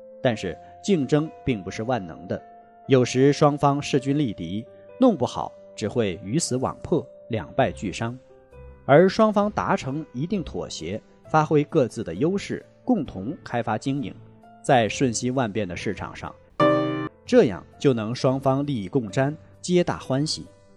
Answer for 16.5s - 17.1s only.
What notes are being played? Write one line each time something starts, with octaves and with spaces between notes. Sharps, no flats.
C3 D#3 D5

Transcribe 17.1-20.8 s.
这样就能双方利益共沾，皆大欢喜。